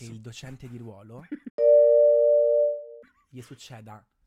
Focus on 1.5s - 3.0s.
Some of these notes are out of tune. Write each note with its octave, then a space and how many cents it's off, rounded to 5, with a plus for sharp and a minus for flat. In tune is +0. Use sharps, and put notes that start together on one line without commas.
A#4 +0 D5 +0